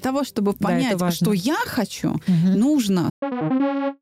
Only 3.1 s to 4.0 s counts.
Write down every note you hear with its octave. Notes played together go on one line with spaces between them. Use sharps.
C#4
B3
D#3
C4
C#4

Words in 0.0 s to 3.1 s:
того, чтобы понять, да, что я хочу, угу. нужно